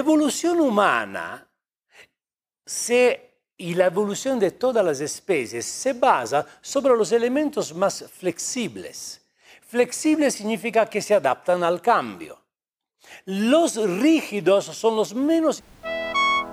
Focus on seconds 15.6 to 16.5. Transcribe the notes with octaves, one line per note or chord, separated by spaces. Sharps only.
G#3 B3 E4 E5
C#6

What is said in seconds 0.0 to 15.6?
evolución humana y la evolución de todas las especies se basa sobre los elementos más flexibles. Flexible significa que se adaptan al cambio. Los rígidos son los menos